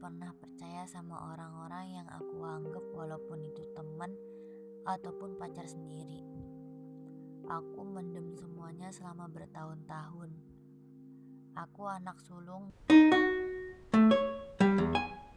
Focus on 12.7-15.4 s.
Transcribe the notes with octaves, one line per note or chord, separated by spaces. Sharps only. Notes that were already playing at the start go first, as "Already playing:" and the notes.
D#4
F#4
A3
C#5
G3
E2
G#5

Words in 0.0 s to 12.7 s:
pernah percaya sama orang-orang yang aku anggap walaupun itu teman ataupun pacar sendiri. Aku mendem semuanya selama bertahun-tahun. Aku anak sulung